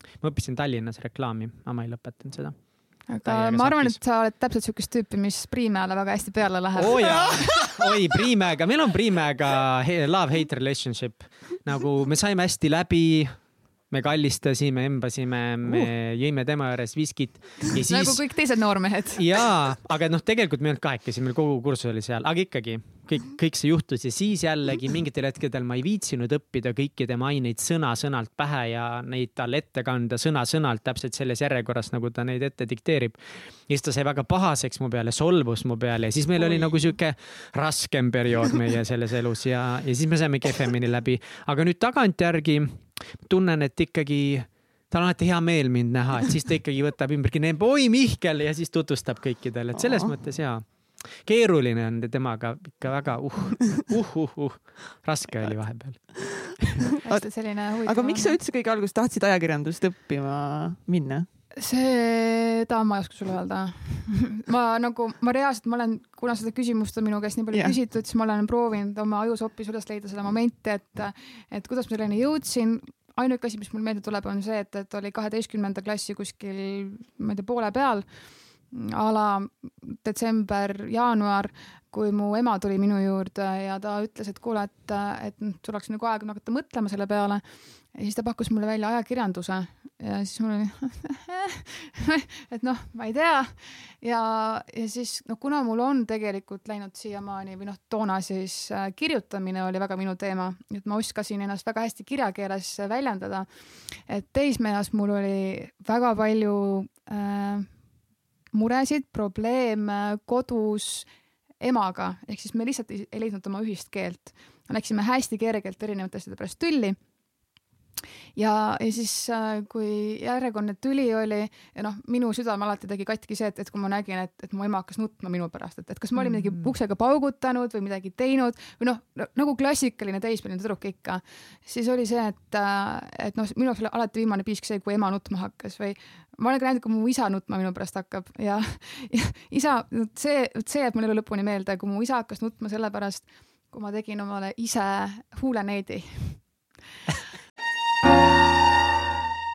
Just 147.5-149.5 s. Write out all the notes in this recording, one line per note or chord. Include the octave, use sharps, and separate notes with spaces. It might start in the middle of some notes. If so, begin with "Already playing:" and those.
A#5
E2 C#4 F4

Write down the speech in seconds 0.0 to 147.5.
ma õppisin Tallinnas reklaami, aga ma ei lõpetanud seda aga ma arvan, et sa oled täpselt sihukest tüüpi, mis Priimäele väga hästi peale läheb. oh, oi Priimäega, meil on Priimäega love-hate relationship. nagu me saime hästi läbi me kallistasime, embasime, me uh. jõime tema juures viskit. Siis... nagu kõik teised noormehed. jaa, aga noh, tegelikult me ei olnud kahekesi, meil kogu kursus oli seal, aga ikkagi kõik, kõik see juhtus ja siis jällegi mingitel hetkedel ma ei viitsinud õppida kõiki tema aineid sõna-sõnalt pähe ja neid talle ette kanda sõna-sõnalt täpselt selles järjekorras, nagu ta neid ette dikteerib. ja siis ta sai väga pahaseks mu peale, solvus mu peale ja siis meil Oi. oli nagu sihuke raskem periood meie selles elus ja, ja siis me saime kehvemini läbi. aga nüüd tagantjärgi tunnen, et ikkagi tal on alati hea meel mind näha, et siis ta ikkagi võtab ümbergi, oi Mihkel! ja siis tutvustab kõikidele, et selles mõttes jaa. Keeruline on temaga ikka väga uh, uh, uh, uh, raske oli vahepeal. Hästi selline huvitav. aga miks sa üldse kõige alguses tahtsid ajakirjandust õppima minna? Seda ma ei oska sulle öelda. ma nagu, ma reaalselt, ma olen, kuna seda küsimust on minu käest nii palju yeah. küsitud, siis ma olen proovinud oma ajus hoopis üles leida seda momenti, et, et kuidas ma selleni jõudsin. ainuke asi, mis mul meelde tuleb, on see, et, et oli kaheteistkümnenda klassi kuskil, ma ei tea, poole peal a la detsember, jaanuar, kui mu ema tuli minu juurde ja ta ütles, et kuule, et, et sul oleks nagu aeg hakata mõtlema selle peale. Ja siis ta pakkus mulle välja ajakirjanduse ja siis mul oli et noh, ma ei tea. ja, ja siis noh, kuna mul on tegelikult läinud siiamaani või noh, toona siis äh, kirjutamine oli väga minu teema, et ma oskasin ennast väga hästi kirjakeeles väljendada. et teismeeas mul oli väga palju äh, muresid, probleeme kodus emaga, ehk siis me lihtsalt ei, ei leidnud oma ühist keelt. Läksime hästi kergelt erinevate asjade pärast tülli ja, ja siis, äh, kui järjekordne tüli oli ja noh, minu südame alati tegi katki see, et, et kui ma nägin, et, et mu ema hakkas nutma minu pärast, et, et kas ma olin midagi mm. uksega paugutanud või midagi teinud või noh, nagu klassikaline teismeline tüdruk ikka. siis oli see, et, äh, et noh, minu jaoks oli alati viimane piisk see, kui ema nutma hakkas või ma olen ka näinud, kui mu isa nutma minu pärast hakkab ja, ja isa, see, see jääb mulle elu lõpuni meelde, kui mu isa hakkas nutma sellepärast, kui ma tegin omale ise huuleneedi